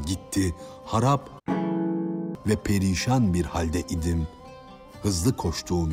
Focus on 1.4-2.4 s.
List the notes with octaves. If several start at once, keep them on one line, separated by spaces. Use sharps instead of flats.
C#3 E3 F#3 A3 E4 A4